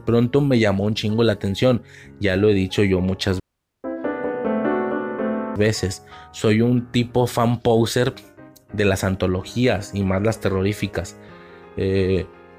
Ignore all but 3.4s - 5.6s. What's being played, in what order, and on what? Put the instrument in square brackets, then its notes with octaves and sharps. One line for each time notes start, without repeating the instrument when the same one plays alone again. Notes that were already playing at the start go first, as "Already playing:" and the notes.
[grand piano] C4 E4
B3 D4
B3 D4
A3 C4
D4 F#4
B3 D4
A3 C4